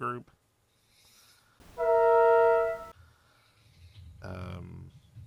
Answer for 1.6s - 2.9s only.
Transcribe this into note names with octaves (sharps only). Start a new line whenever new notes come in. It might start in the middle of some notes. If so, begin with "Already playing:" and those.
A#4 E5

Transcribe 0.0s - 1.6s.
group.